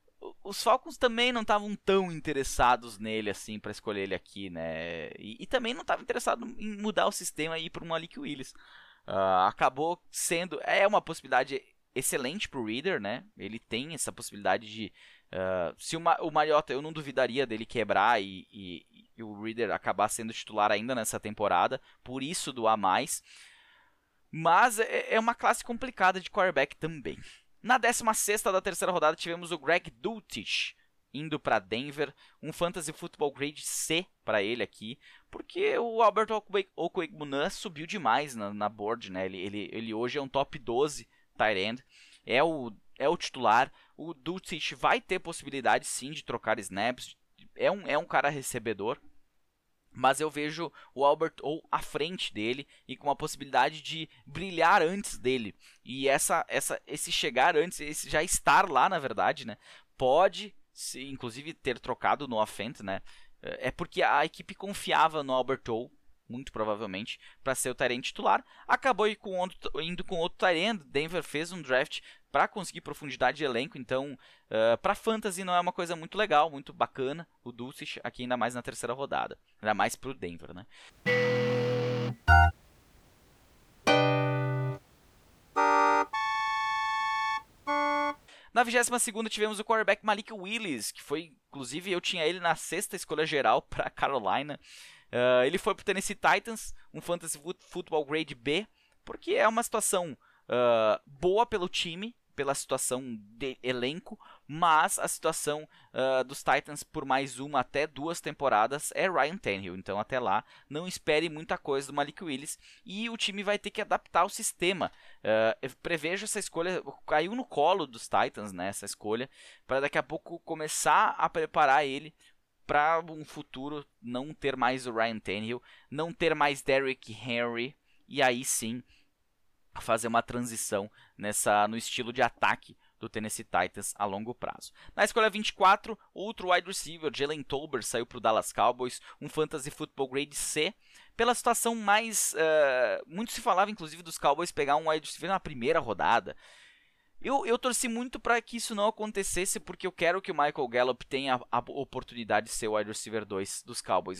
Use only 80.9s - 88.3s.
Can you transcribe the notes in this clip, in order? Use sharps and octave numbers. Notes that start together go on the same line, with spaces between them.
B2 G#3 B4 B6 C#7
E2 F5 G5 A#5 F6 F#6
C3 D4 B4 D#5 G5
D4 G4 A#4 D#6
A5 C#6
D4 C#6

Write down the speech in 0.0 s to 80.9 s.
os Falcons também não estavam tão interessados nele assim para escolher ele aqui, né? E, e também não estavam interessados em mudar o sistema e ir para um Malik Willis. Uh, acabou sendo é uma possibilidade excelente pro Reader, né? Ele tem essa possibilidade de. Uh, se o, Ma o Mariota, eu não duvidaria dele quebrar e, e, e, o Reader acabar sendo titular ainda nessa temporada, por isso do a mais. Mas é, é uma classe complicada de quarterback também. Na 16 da terceira rodada tivemos o Greg Dulcich indo para Denver, um Fantasy Football Grade C para ele aqui, porque o Albert Okwegbunan subiu demais na, na board, né? Ele, ele, ele hoje é um top 12 tight end, é o, é o titular. O Dulcich vai ter possibilidade sim de trocar snaps, é um, é um cara recebedor, mas eu vejo o Albert ou à frente dele e com a possibilidade de brilhar antes dele. E essa, essa, esse chegar antes, esse já estar lá, na verdade, né, pode, se, inclusive, ter trocado no offense, né, é porque a equipe confiava no Albert ou muito provavelmente, para ser o Tyrant titular. Acabou indo com outro Tyrant. Denver fez um draft para conseguir profundidade de elenco, então uh, para fantasy não é uma coisa muito legal, muito bacana o Dulcich aqui ainda mais na terceira rodada, ainda mais pro Denver, né?